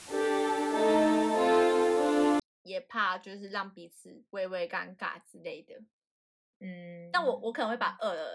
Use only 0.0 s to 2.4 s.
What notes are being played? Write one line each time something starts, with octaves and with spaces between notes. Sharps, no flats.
D4 G4 A4
A3 D#4 A4
C4 F4 A4
D4 F4 A4